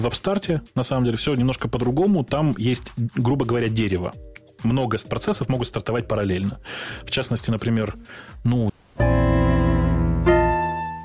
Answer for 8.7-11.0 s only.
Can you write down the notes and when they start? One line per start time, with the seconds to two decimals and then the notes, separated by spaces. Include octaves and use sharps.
9.00 A#1 E2 C4 E4 D5 G#5
10.26 F4 D#5 A5